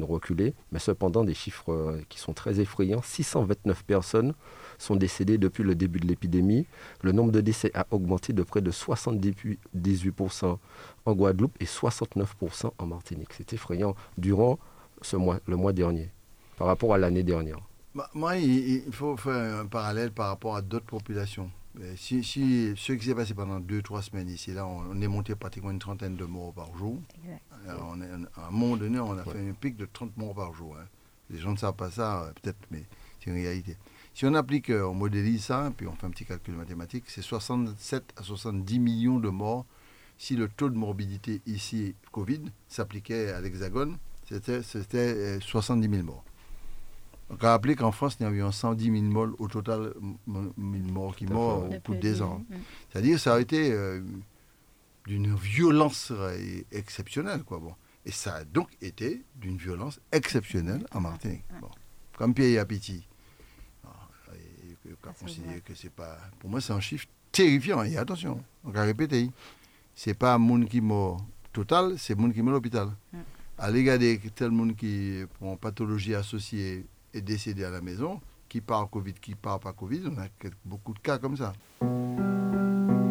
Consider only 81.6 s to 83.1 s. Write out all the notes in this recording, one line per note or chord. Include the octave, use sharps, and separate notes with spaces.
B2
G3
G3
B2